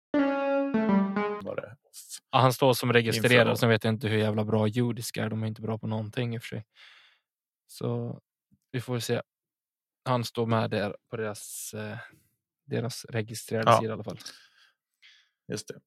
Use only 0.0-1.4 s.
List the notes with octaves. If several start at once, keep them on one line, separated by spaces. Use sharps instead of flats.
D4
C#4
A3
G3
G#3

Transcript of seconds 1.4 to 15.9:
var det off. Ja, han står som registrerad. Sen vet jag inte hur jävla bra judiska är. De är inte bra på någonting i och för sig. Så vi får se. Han står med där på deras, eh, deras registrerade Ja. sida i alla fall. Just det.